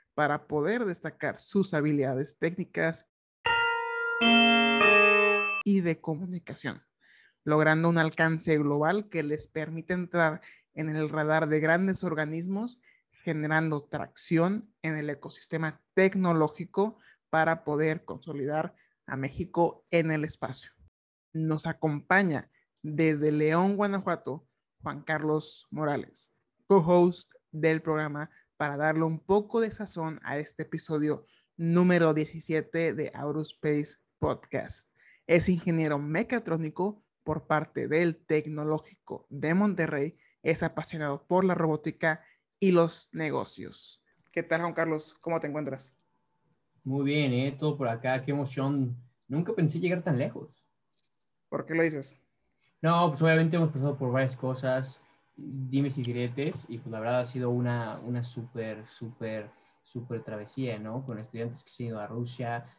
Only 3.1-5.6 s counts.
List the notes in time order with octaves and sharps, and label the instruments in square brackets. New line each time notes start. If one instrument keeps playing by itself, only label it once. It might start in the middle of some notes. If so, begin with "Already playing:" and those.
[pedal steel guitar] A#4 B4 A#5
[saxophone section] C#3 A#3 [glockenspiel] E7 G7
[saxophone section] G#3 A4 [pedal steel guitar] D#5 [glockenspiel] D6 E7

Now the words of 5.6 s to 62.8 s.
y de comunicación, logrando un alcance global que les permite entrar en el radar de grandes organismos generando tracción en el ecosistema tecnológico para poder consolidar a México en el espacio. Nos acompaña desde León, Guanajuato, Juan Carlos Morales, co-host del programa, para darle un poco de sazón a este episodio número 17 de Aerospace Podcast. Es ingeniero mecatrónico por parte del Tecnológico de Monterrey, es apasionado por la robótica y los negocios. ¿Qué tal, Juan Carlos? ¿Cómo te encuentras? Muy bien, ¿eh? Todo por acá, qué emoción. Nunca pensé llegar tan lejos. ¿Por qué lo dices? No, pues obviamente hemos pasado por varias cosas, dimes y diretes, y pues la verdad ha sido una, una súper, súper, súper travesía, ¿no? Con estudiantes que se han ido a Rusia,